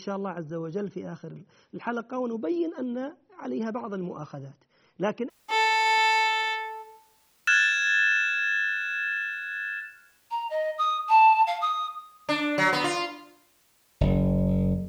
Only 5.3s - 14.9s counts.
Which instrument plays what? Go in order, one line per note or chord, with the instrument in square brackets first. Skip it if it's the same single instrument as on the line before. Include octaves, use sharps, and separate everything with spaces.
[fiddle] A4
[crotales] F6 F#6 G#6 A6 E7
[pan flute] A#5
D#5
D#6
A5
F5
D#6
[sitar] D4
F#3
B3
F4
[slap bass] F#1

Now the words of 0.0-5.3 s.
شاء الله عز وجل في آخر الحلقة ونبين أن عليها بعض المؤاخذات. لكن